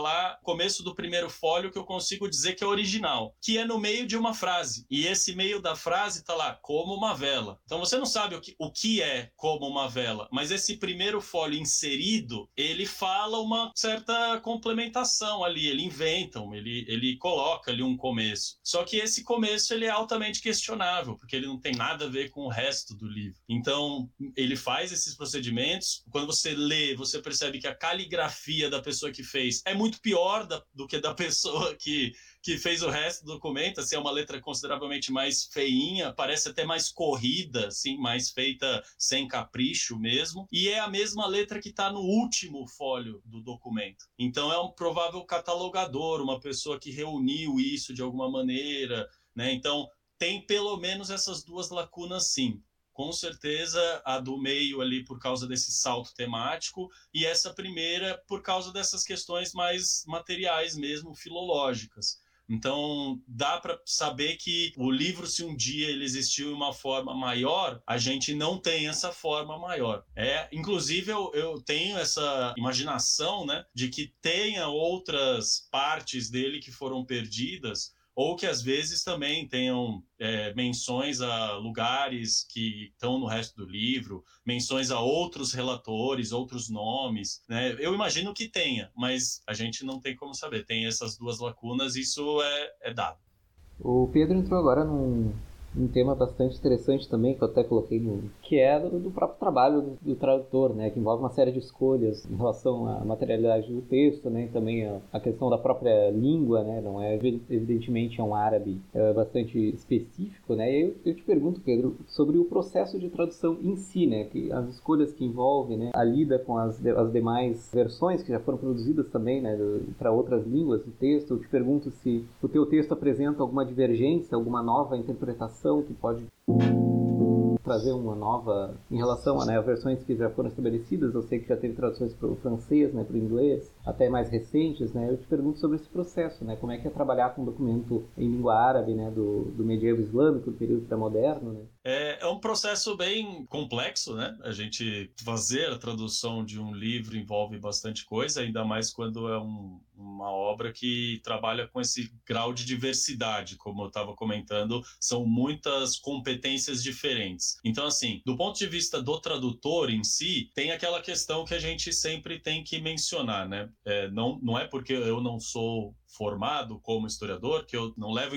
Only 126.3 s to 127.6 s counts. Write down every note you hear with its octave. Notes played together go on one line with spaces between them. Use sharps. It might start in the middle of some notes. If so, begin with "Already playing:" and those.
A#2 F3 A3 C4
A#2 F3 A3 C4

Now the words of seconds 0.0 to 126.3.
lá o começo do primeiro fólio que eu consigo dizer que é original, que é no meio de uma frase. E esse meio da frase tá lá, como uma vela. Então você não sabe o que, o que é como uma vela, mas esse primeiro fólio inserido, ele fala uma certa complementação ali, ele inventa, ele, ele coloca ali um começo. Só que esse começo ele é altamente questionável, porque ele não tem nada a ver com o resto do livro. Então, ele faz esses procedimentos, quando você lê, você percebe que a caligrafia da pessoa que fez é muito pior da, do que da pessoa que, que fez o resto do documento. Assim, é uma letra consideravelmente mais feinha, parece até mais corrida, assim, mais feita sem capricho mesmo. E é a mesma letra que está no último fólio do documento. Então é um provável catalogador, uma pessoa que reuniu isso de alguma maneira, né? Então tem pelo menos essas duas lacunas, sim com certeza a do meio ali por causa desse salto temático e essa primeira por causa dessas questões mais materiais mesmo, filológicas. Então, dá para saber que o livro, se um dia ele existiu em uma forma maior, a gente não tem essa forma maior. É, inclusive, eu, eu tenho essa imaginação né, de que tenha outras partes dele que foram perdidas ou que às vezes também tenham é, menções a lugares que estão no resto do livro, menções a outros relatores, outros nomes. Né? Eu imagino que tenha, mas a gente não tem como saber. Tem essas duas lacunas, isso é, é dado. O Pedro entrou agora num, um tema bastante interessante também, que eu até coloquei no. que é do, do próprio trabalho do, do, tradutor, né? Que envolve uma série de escolhas em relação à materialidade do texto, né? Também a, a questão da própria língua, né? Não é evidentemente é um árabe é, bastante específico, né? E eu, eu te pergunto, Pedro, sobre o processo de tradução em si, né? Que as escolhas que envolvem, né? A lida com as, as demais versões que já foram produzidas também, né? Para outras línguas do texto. Eu te pergunto se o teu texto apresenta alguma divergência, alguma nova interpretação que pode